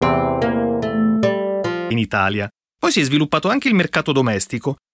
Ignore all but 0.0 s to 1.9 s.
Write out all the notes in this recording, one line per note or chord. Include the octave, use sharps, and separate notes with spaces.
E2 C3 E3 C4
A#3
A3
G3
F3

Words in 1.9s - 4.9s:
in Italia. Poi si è sviluppato anche il mercato domestico,